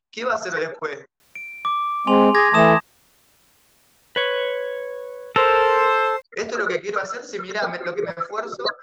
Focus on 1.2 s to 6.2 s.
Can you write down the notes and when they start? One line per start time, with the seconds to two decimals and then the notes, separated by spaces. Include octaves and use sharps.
1.35 D7
1.65 D6
2.07 G#3 C4 G#5 C6 F7
2.35 G#4 D6 G#6 A#6
2.53 E3 A3 A5 D#6 E7
4.16 B4 C#5
5.36 A4 A#4 C5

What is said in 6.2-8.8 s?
esto es lo que quiero hacer, si mira lo que me esfuerzo,